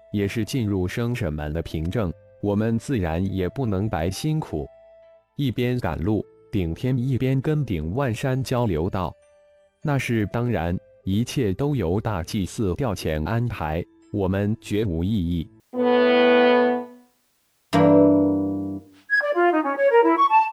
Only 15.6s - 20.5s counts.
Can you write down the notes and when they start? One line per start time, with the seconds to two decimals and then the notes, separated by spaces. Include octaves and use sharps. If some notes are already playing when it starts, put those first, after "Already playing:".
15.75 A2 B3
17.73 G2 E3 A#3 D4 A#4
19.10 G#6
19.22 D5
19.35 F4
19.53 D#4
19.65 C#4
19.76 C#5
19.91 A#4
20.04 E4
20.18 C#6
20.30 A5